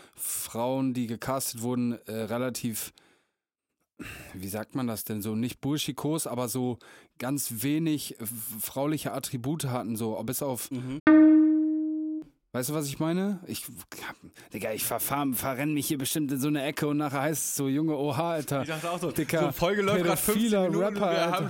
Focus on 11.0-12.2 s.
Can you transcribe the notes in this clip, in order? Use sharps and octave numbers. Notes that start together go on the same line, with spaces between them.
D#4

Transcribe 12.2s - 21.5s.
weißt du, was ich meine? Ich, Digga, ich verfahr, verrenn mich hier bestimmt in so eine Ecke und nachher heißt es so, Junge, oha, Alter. Ich dachte auch so, Dicker, so Folge läuft gerade 15 pädophiler Minuten Rapper, wir haben